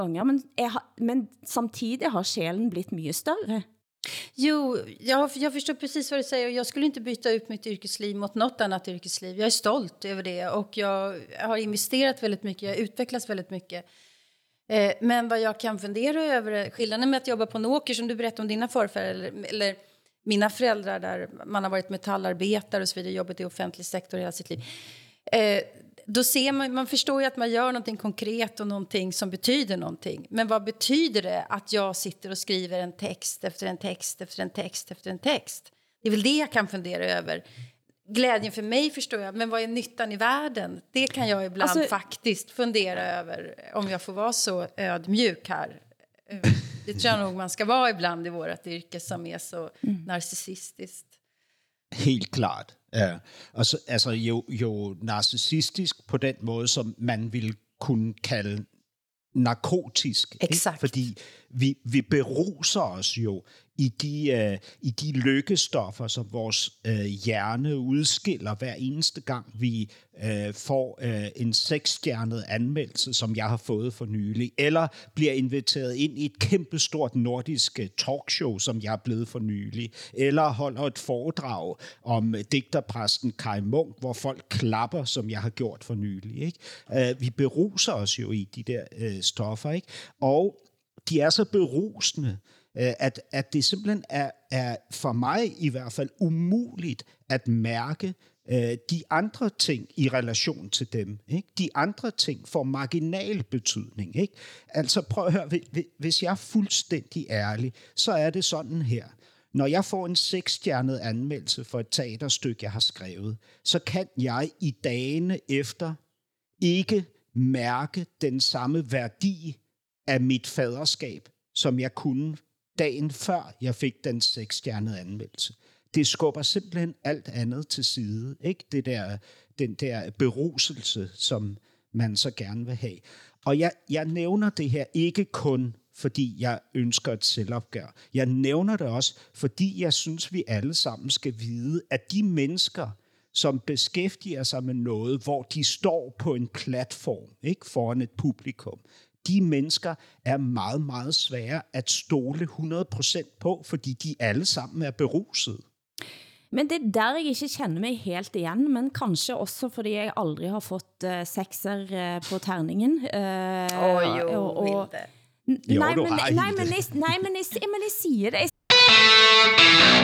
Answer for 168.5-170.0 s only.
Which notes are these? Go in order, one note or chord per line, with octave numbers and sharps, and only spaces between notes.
B4
A3
E3
B1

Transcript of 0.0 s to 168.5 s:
gange, men, jeg har, men samtidig har sjælen blivit mycket større. Jo, jag, jag förstår precis vad du säger. Jag skulle inte byta ut mitt yrkesliv mot något annat yrkesliv. Jag är stolt över det och jag har investerat väldigt mycket, jag har utvecklats väldigt mycket. Eh, men vad jag kan fundera över, skillnaden med att jobba på en åker som du berättade om dina förfäder, eller, eller mina föräldrar där man har varit metallarbetare och så vidare, jobbat i offentlig sektor hela sitt liv. Eh, då ser man, man förstår ju att man gör någonting konkret och någonting som betyder någonting. Men vad betyder det att jag sitter och skriver en text efter en text efter en text efter en text? Det är väl det jag kan fundera över glädjen för mig förstår jag, men vad är nyttan i världen? Det kan jag ibland Alltså- faktiskt fundera över, om jag får vara så ödmjuk här. Eh, Det tror jag nog man ska vara ibland i vårt yrke som är så narcissistiskt. Helt klart. Ja. Og så, altså jo, jo narcissistisk på den måde, som man ville kunne kalde narkotisk. ikke? Exakt. Fordi vi, vi beruser os jo i de, øh, i de lykkestoffer, som vores øh, hjerne udskiller hver eneste gang, vi øh, får øh, en seksstjernet anmeldelse, som jeg har fået for nylig, eller bliver inviteret ind i et kæmpestort nordisk øh, talkshow, som jeg er blevet for nylig, eller holder et foredrag om øh, digterpræsten Kai Munk, hvor folk klapper, som jeg har gjort for nylig. Ikke? Øh, vi beruser os jo i de der øh, stoffer, ikke? og de er så berusende, øh, Øh, at, at det simpelthen er, er for mig i hvert fald umuligt at mærke øh, de andre ting i relation til dem. Ikke? De andre ting får marginal betydning. Ikke? Altså prøv at høre, hvis- jeg er fuldstændig ærlig, så er det sådan her. Når jeg får en seksstjernet anmeldelse for et teaterstykke, jeg har skrevet, så kan jeg i dagene efter ikke mærke den samme værdi af mit faderskab, som jeg kunne dagen før jeg fik den seksstjernede anmeldelse. Det skubber simpelthen alt andet til side. Ikke det der, den der beruselse, som man så gerne vil have. Og jeg, jeg nævner det her ikke kun fordi jeg ønsker et selvopgør. Jeg nævner det også, fordi jeg synes, vi alle sammen skal vide, at de mennesker, som beskæftiger sig med noget, hvor de står på en platform ikke foran et publikum, de mennesker er meget, meget svære at stole 100% på, fordi de alle sammen er beruset. Men det er der jeg ikke kender mig helt igen, men kanskje også fordi jeg aldrig har fået uh, sekser uh, på terningen. Uh, Åh, jo, Hilde. Jo, nej, men, nej, men, jeg, nej, men, jeg, men jeg siger det, jeg